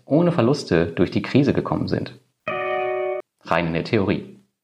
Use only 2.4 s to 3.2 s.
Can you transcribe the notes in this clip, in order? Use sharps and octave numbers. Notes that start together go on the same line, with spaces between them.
F#4 D5 D#5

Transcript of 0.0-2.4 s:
ohne Verluste durch die Krise gekommen sind.